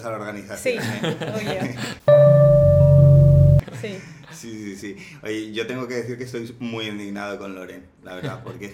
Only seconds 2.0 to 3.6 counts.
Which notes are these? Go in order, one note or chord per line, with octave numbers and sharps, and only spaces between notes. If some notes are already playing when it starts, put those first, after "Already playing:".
C#3 D5
E3
G1
F#2
C#3
E3
G1
F#2